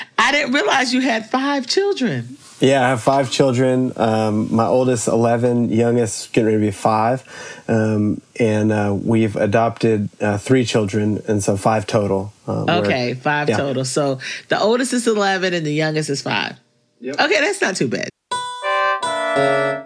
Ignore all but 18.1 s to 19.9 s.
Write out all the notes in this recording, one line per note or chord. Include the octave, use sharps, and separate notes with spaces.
B4
G4 C5 D5
A#3 D4 B4 E5
C#3